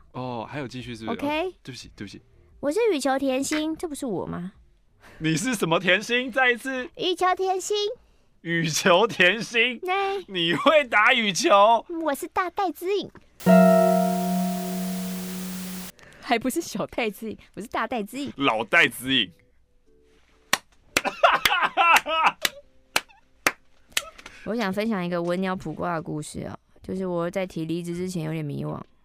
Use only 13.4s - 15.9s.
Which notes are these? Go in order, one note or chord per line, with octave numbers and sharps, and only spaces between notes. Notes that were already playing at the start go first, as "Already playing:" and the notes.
F#3 A#4 E5 F5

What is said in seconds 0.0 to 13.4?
哦，还有继续是不是？OK。对不起对不起。我是羽球甜心，这不是我吗？你是什么甜心？再一次，羽球甜心。羽球甜心，对， 你会打羽球？我是大戴之颖，